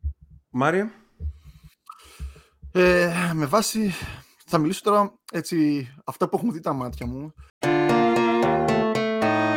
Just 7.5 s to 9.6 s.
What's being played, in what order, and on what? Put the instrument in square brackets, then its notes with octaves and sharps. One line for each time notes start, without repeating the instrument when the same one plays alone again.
[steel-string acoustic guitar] D3 [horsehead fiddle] F4
[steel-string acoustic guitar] A#3
A#3
D#2
A3
A3
[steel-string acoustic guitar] A2 [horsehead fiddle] D#4